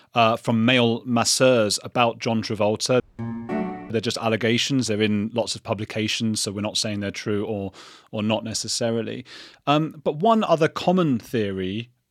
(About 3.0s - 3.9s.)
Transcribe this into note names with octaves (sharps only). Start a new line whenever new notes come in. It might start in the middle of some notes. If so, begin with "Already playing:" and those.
A#2
F#3 A3 D4 F#4